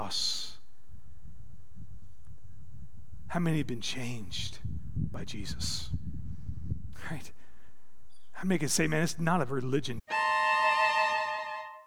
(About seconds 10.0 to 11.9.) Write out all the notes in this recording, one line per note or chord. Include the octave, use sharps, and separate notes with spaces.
D#5 A5 A#5 C6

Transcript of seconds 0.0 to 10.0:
us. How many have been changed by Jesus? Right? I make it say, man, it's not a religion